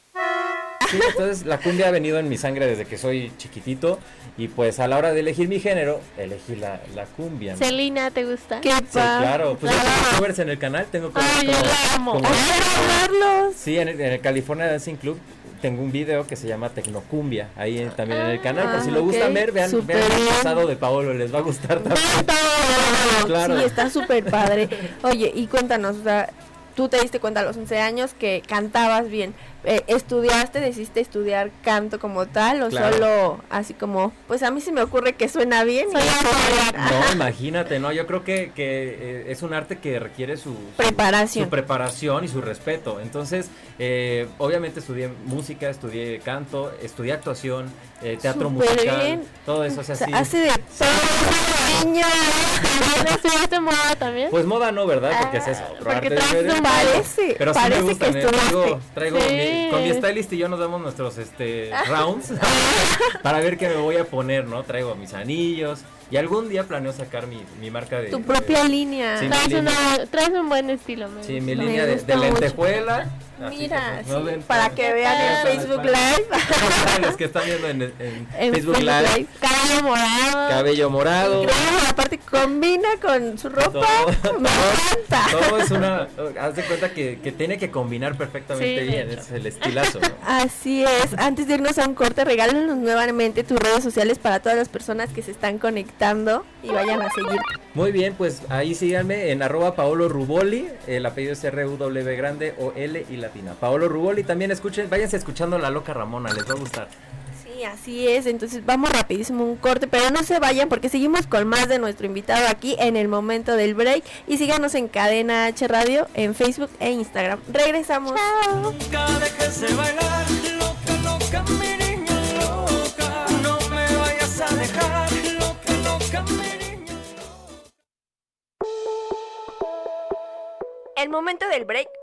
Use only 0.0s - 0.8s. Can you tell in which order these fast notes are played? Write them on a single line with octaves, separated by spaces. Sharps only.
F#4 E5 F4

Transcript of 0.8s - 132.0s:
Sí, entonces la cumbia ha venido en mi sangre desde que soy chiquitito y pues a la hora de elegir mi género, elegí la, la cumbia. ¿no? Celina, ¿te gusta? Qué Sí, claro, pues yo tengo covers en el canal, tengo covers Ay, yo como- la amo. como-. Sí, en el, en el California Dancing Club tengo un video que se llama Tecnocumbia, ahí en- también en el canal, por si lo Ah, gustan ok, ver, vean, vean el pasado de Paolo, les va a gustar también. Claro. Claro. Sí, está súper padre. Oye, y cuéntanos, o sea, tú te diste cuenta a los 11 años que cantabas bien. Eh, ¿Estudiaste, decidiste estudiar canto como tal o Claro. solo así como, pues a mí se me ocurre que suena bien? Soy? No, imagínate, no, yo creo que, que, eh, es un arte que requiere su, su- Preparación. su preparación y su respeto. Entonces, eh, obviamente estudié música, estudié canto, estudié actuación, eh, teatro Súper musical, bien. todo eso, o sea, O sea, sí. hace de todo, niña. ¿También estudiaste moda también? Pues moda no, ¿verdad? Porque ese es Ah, otro porque arte traes diferente. un Parece, Pero sí parece me gustan, que estudiaste. Traigo, traigo Sí. mi- con mi stylist y yo nos damos nuestros este, rounds para ver qué me voy a poner, ¿no? Traigo mis anillos y algún día planeo sacar mi, mi marca de... Tu de- propia línea. Sí, traes, línea. una, traes un buen estilo, me Sí, mi Me línea de, lentejuela. Así Mira, para que vean en Facebook Live. los que están viendo en, en En Facebook Live. Cabello morado. Cabello morado. Increíble, aparte combina con su ropa. Todo, Me encanta. todo es una. Haz de cuenta que, que tiene que combinar perfectamente Sí, bien. Es el estilazo. ¿no? Así es. Antes de irnos a un corte, regálanos nuevamente tus redes sociales para todas las personas que se están conectando y vayan a seguir. Muy bien, pues ahí síganme en arroba Paolo Ruboli. El apellido es R-U-W grande o L y latina. Paolo Ruboli. También escuchen, váyanse escuchando La Loca Ramona, les va a gustar. Sí, así es. Entonces vamos rapidísimo un corte, pero no se vayan porque seguimos con más de nuestro invitado aquí en el momento del break. Y síganos en Cadena H Radio, en Facebook e Instagram. Regresamos. Nunca dejes de bailar, loca, loca, mi El momento del break